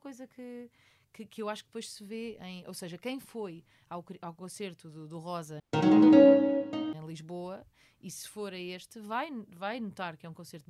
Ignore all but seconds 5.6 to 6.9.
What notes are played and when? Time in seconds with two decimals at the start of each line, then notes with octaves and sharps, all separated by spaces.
5.73 D#3
5.82 F#3 D#4
5.91 G#3
6.02 B3
6.12 C#4
6.73 D#4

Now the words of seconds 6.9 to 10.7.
em Lisboa e se for a este, vai, vai notar que é um concerto